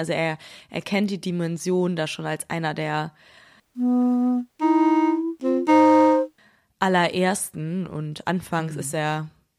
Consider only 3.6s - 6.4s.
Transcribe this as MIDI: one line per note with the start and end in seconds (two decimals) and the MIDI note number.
3.77 4.38 59
4.61 5.18 63
4.61 5.29 64
5.43 5.59 60
5.43 5.66 65
5.68 6.21 63
5.68 6.21 72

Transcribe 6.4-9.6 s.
allerersten und anfangs mhm. ist er